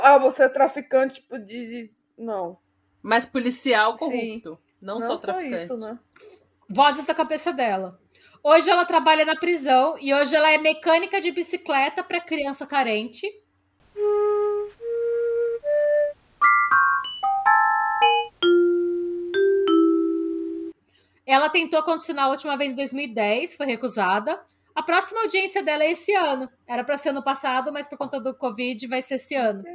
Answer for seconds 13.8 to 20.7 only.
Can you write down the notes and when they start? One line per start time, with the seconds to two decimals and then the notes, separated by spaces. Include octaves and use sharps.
13.97 G#4
14.81 A#4
15.64 D5
16.42 D6 F6 B6 C7
16.71 C6 C#6 D#6 F6 G6
17.04 F#7
17.23 G5 D#6
17.46 G#5 A5 C6 E6 G#6 A6
18.01 A#4 G#5 D#7 F#7
18.43 F4
19.34 G4
19.68 E4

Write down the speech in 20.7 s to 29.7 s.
Ela tentou condicionar a última vez em 2010, foi recusada. A próxima audiência dela é esse ano. Era para ser ano passado, mas por conta do Covid vai ser esse ano.